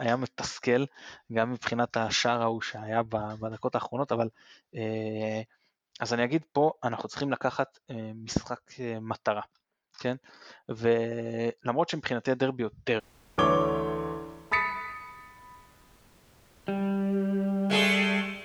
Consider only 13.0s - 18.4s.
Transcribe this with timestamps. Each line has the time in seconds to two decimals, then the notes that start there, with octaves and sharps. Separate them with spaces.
13.38 D2 D3 E3 C#5 D6 G7
14.52 B5 D#6 A6 B6 C#7
16.68 G3
17.70 G#3 A3 G#4